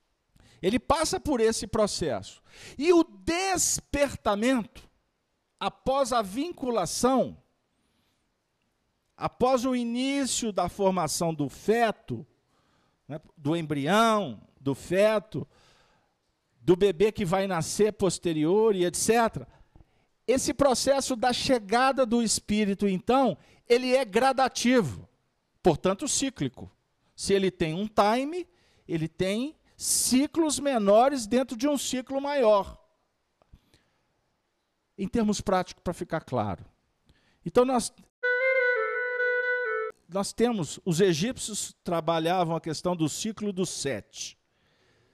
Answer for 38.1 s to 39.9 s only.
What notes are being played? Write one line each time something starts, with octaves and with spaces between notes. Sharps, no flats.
B4
C5
C5
B4
A4
B4
B4
B4
A4